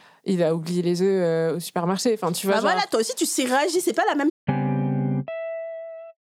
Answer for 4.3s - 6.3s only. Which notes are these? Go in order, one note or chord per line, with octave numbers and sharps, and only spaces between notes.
C#3 G3 B3 C4 G4 G#5
E5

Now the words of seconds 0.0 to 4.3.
il a oublié les œufs euh, au supermarché. Enfin, tu vois, Bah genre, voilà, toi aussi tu sais réagir, c'est pas la même